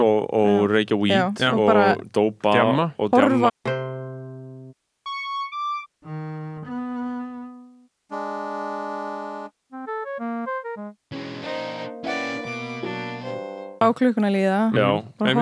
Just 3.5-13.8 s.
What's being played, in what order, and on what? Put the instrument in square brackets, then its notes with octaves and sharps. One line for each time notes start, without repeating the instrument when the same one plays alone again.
[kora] C3 C5
[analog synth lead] C#6
D6
[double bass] D#3
B3
[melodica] G#3 D4
[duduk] C4
A4
C#5
A#3
C5
A#4
G#3
[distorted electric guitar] E3 G#3 [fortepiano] C#4
[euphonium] A#3 [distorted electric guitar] D4 A#4 [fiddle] D#4 C5
[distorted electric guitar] C#4 G4 [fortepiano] E4 E5 F#5 [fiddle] B4 D5
[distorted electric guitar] B2 [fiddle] D6
[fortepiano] F#3 [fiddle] D4
[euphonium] G2 [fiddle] C5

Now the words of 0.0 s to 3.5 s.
og, og reykja weed Já. og, Og dópa og horfa djamma.